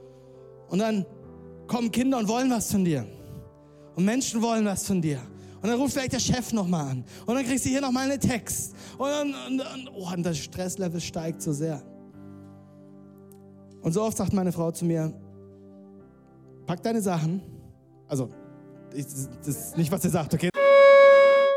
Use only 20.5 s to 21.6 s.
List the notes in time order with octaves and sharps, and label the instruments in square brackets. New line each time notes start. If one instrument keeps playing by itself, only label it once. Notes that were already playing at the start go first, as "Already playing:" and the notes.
[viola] C#5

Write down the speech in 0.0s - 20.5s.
Und dann kommen Kinder und wollen was von dir. Und Menschen wollen was von dir. Und dann ruft vielleicht der Chef nochmal an. Und dann kriegst du hier nochmal einen Text. Und dann, und, und, oh, und das Stresslevel steigt so sehr. Und so oft sagt meine Frau zu mir, pack deine Sachen. Also, ich, das ist nicht, was sie sagt, okay?